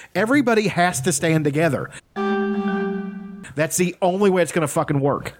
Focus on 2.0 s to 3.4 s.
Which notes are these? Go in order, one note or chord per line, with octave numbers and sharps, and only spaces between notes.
G#3 G4
A3
G#3
G3 G4
F#3
G3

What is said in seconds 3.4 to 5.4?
That's the only way it's going to fucking work.